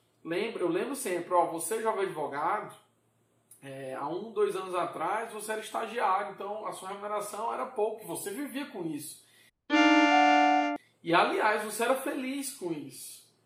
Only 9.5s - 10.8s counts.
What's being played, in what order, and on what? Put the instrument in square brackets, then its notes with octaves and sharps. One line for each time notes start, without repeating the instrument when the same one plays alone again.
[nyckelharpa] D4 F5 [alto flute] D#4
[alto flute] F#5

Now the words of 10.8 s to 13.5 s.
E aliás, você era feliz com isso.